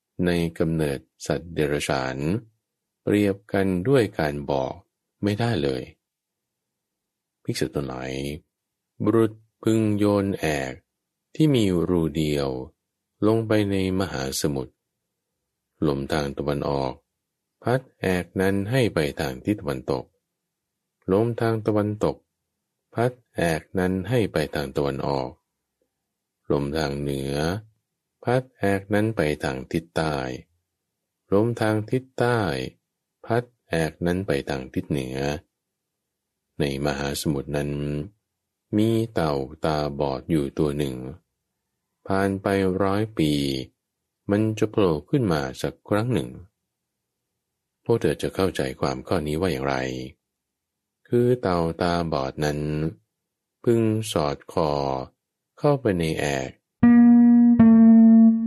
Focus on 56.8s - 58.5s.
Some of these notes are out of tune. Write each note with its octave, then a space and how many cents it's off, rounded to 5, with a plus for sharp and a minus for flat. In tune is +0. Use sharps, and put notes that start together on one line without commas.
A#3 +40
A3 +45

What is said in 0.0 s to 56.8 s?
ในกำเนิดสัตว์เดรัจฉานเปรียบกันด้วยการบอกไม่ได้เลยภิกษุทั้งหลายบุรุษพึงโยนแอกที่มีรูเดียวลงไปในมหาสมุทรลมทางตะวันออกพัดแอกนั้นให้ไปทางทิศตะวันตกลมทางตะวันตกพัดแอกนั้นให้ไปทางตะวันออกลมทางเหนือพัดแอกนั้นไปทางทิศใต้ลมทางทิศใต้พัดแอกนั้นไปทางทิศเหนือในมหาสมุทรนั้นมีเต่าตาบอดอยู่ตัวหนึ่งผ่านไปร้อยปีมันจะโผล่ขึ้นมาสักครั้งหนึ่งพวกเธอจะเข้าใจความข้อนี้ว่าอย่างไรคือเต่าตาบอดนั้นพึ่งสอดคอเข้าไปในแอก